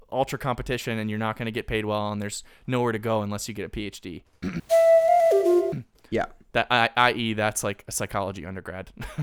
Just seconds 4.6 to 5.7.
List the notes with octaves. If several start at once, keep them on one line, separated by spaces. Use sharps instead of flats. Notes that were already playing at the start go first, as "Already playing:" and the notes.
E5
F5
E5
G4
F4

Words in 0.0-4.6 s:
ultra competition, and you're not going to get paid well, and there's nowhere to go unless you get a PhD.